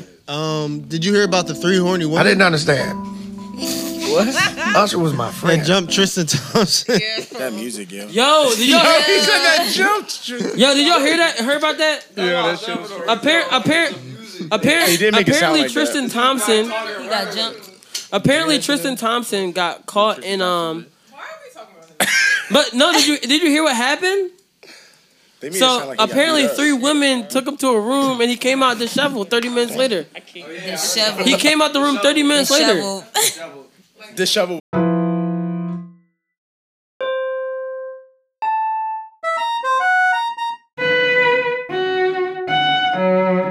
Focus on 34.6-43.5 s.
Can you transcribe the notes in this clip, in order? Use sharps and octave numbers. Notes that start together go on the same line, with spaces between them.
F3 E4 B4
C5
A5
E5
A#5
C5
F#5
A#5
A#5
B4
F#4
F#5
F#3